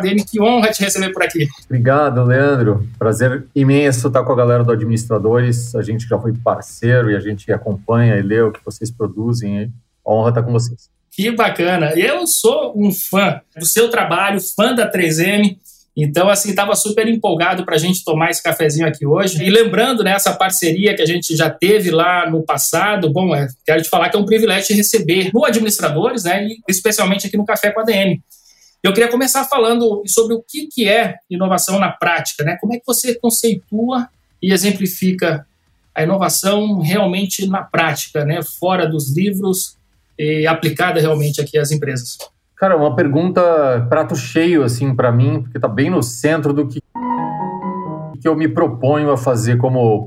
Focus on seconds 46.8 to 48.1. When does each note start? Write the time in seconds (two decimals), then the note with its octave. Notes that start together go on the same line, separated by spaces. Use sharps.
46.95 B3 A#5
47.02 B5
47.10 A#5
47.17 D#3 G#5
47.40 F#3 A#5
47.62 F#3 B5
47.85 D#3